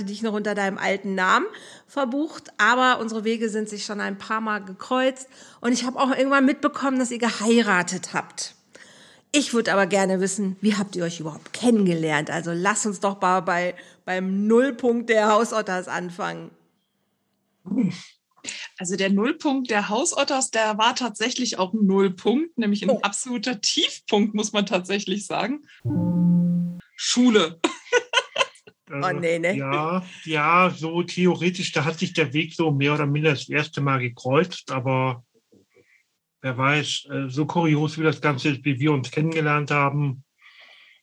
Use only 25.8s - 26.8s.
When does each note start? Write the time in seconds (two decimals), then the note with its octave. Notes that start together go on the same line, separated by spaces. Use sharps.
25.85 A#2
25.90 D4
25.95 F3